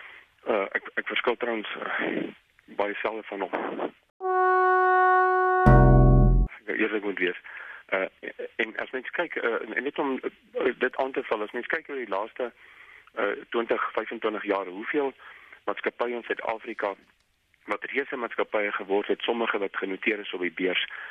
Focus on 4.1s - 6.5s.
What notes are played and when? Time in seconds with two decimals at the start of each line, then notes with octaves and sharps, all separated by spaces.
4.23 F#4
5.66 F1 C2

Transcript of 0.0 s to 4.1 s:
Uh ek ek verskil trouens uh, baie self van hom